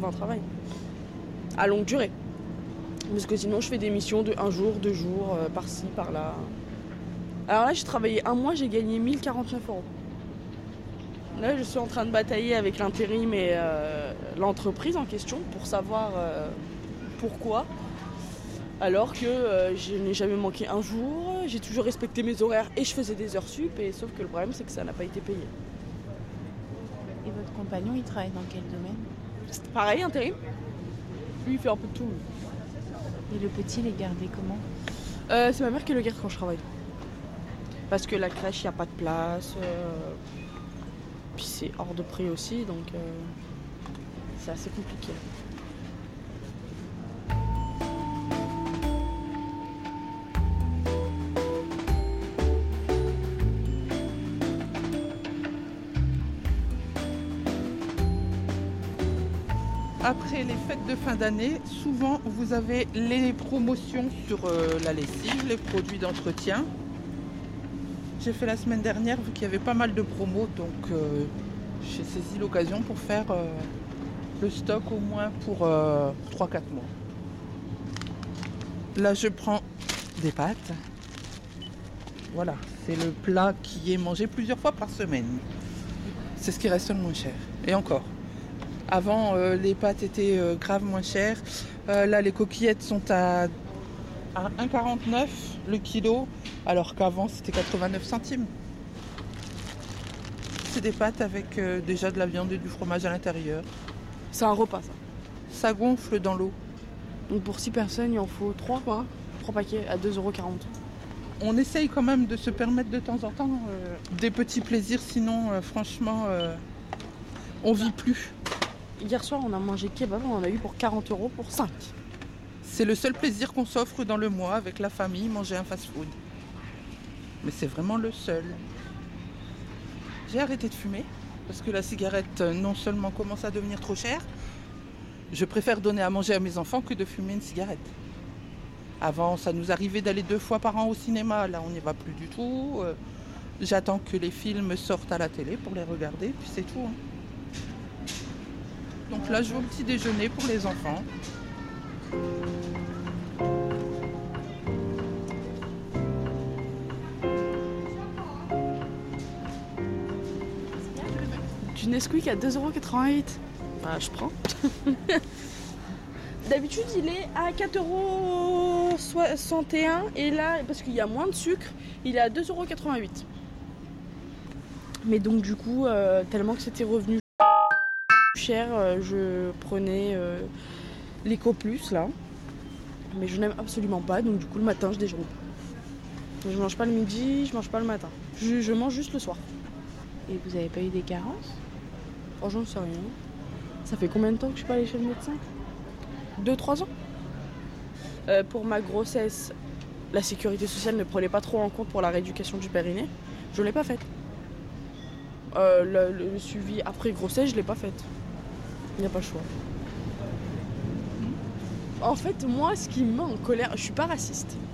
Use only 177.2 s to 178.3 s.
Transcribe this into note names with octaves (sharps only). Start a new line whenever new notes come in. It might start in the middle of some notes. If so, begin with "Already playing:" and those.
D#5 G#5 A5 D#6
G6
E6 G6 A6 C#7 E7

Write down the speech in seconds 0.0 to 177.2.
un travail à longue durée. Parce que sinon, je fais des missions de un jour, deux jours, euh, par-ci, par-là. Alors là, j'ai travaillé un mois, j'ai gagné 1049 euros. Là, je suis en train de batailler avec l'intérim et euh, l'entreprise en question pour savoir euh, pourquoi. Alors que euh, je n'ai jamais manqué un jour, j'ai toujours respecté mes horaires et je faisais des heures sup, et sauf que le problème, c'est que ça n'a pas été payé. Et votre compagnon, il travaille dans quel domaine? Pareil, intérim. Lui, il fait un peu de tout. Et le petit, il est gardé comment Euh, c'est ma mère qui le garde quand je travaille. Parce que la crèche, il n'y a pas de place. euh, Puis c'est hors de prix aussi, donc euh, c'est assez compliqué. Après les fêtes de fin d'année, souvent vous avez les promotions sur euh, la lessive, les produits d'entretien. j'ai fait la semaine dernière, vu qu'il y avait pas mal de promos, donc euh, j'ai saisi l'occasion pour faire euh, le stock au moins pour 3-4 mois. Là, je prends des pâtes. Voilà, c'est le plat qui est mangé plusieurs fois par semaine. C'est ce qui reste le moins cher. Et encore. Avant, euh, les pâtes étaient euh, grave moins chères. Euh, là, les coquillettes sont à, à 1,49 le kilo, alors qu'avant, c'était 89 centimes. C'est des pâtes avec déjà de la viande et du fromage à l'intérieur. C'est un repas ça. Ça gonfle dans l'eau. Donc pour 6 personnes, il en faut 3 quoi. 3 paquets à 2,40€. On essaye quand même de se permettre de temps en temps euh, des petits plaisirs, sinon, euh, franchement, euh, on vit plus. Hier soir, on a mangé kebab, on en a eu pour 40 euros pour 5. C'est le seul plaisir qu'on s'offre dans le mois avec la famille, manger un fast-food. Mais c'est vraiment le seul. J'ai arrêté de fumer parce que la cigarette euh, non seulement commence à devenir trop chère, je préfère donner à manger à mes enfants que de fumer une cigarette. Avant, ça nous arrivait d'aller deux fois par an au cinéma. Là, on n'y va plus du tout. Euh, J'attends que les films sortent à la télé pour les regarder, puis c'est tout. hein. Donc là, je vais au petit déjeuner pour les enfants. Du Nesquik à 2,88€. Bah, je prends. D'habitude, il est à 4,61€ et là, parce qu'il y a moins de sucre, il est à 2,88€. Mais donc, du coup, euh, tellement que c'était revenu